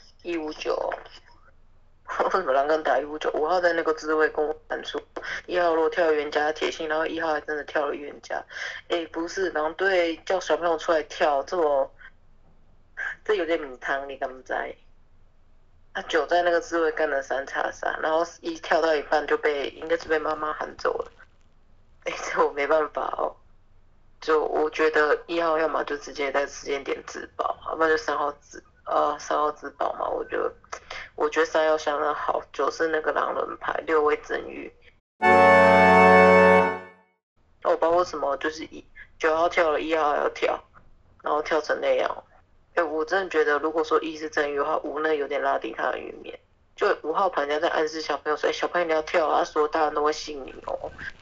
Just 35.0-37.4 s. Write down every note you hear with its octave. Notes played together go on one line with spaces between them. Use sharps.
F#2 F#3 A3 F#5 A5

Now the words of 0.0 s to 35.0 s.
一五九，为什么狼坑打一五九？五号在那个滋味跟我喊出，一号如果跳冤家铁心，然后一号还真的跳了冤家。哎、不是狼队叫小朋友出来跳，这么这有点米汤，你敢不在？他九在那个滋味干了三叉杀，然后一跳到一半就被应该是被妈妈喊走了。哎、这我没办法哦。就我觉得一号要么就直接在时间点自保，要不然就三号自呃三号自保嘛。我觉得我觉得三号相当好，九是那个狼人牌，六位真玉。